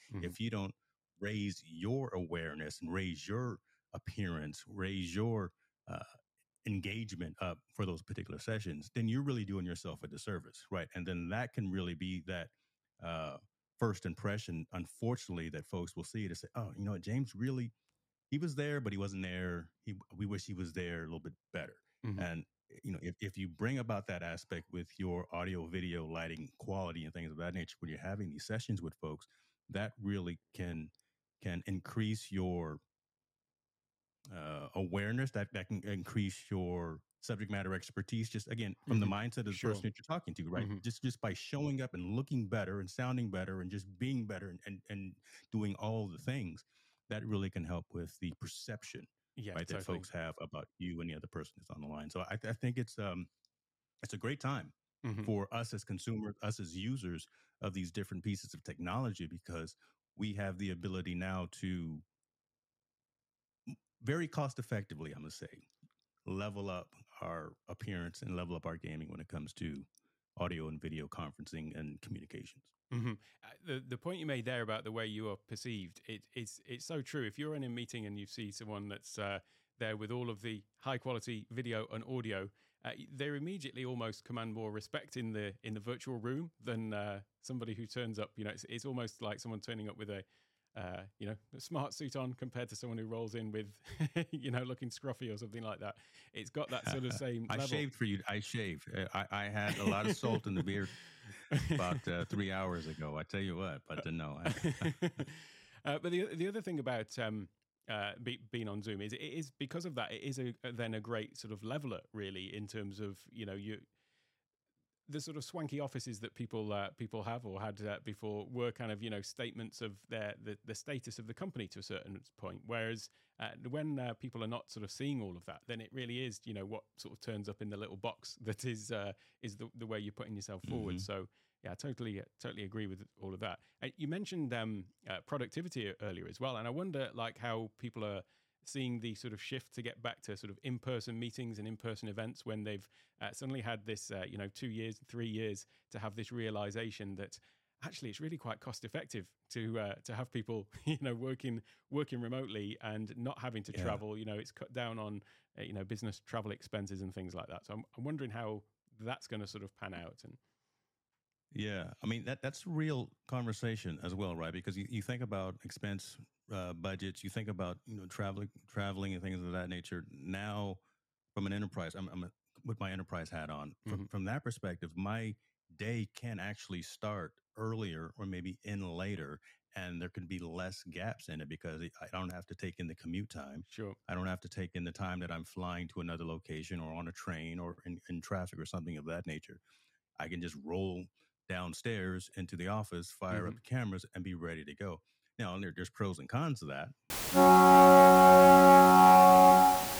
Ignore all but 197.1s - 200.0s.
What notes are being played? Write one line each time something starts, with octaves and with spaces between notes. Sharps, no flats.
F#3 C#4